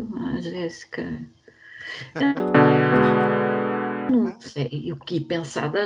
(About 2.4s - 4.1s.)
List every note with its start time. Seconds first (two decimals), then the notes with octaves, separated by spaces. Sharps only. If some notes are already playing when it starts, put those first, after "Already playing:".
Already playing: F#3 B3 D4 G#4
2.54 B2 D3
2.92 G#3 B3 F#4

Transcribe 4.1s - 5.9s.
não sei o que pensar da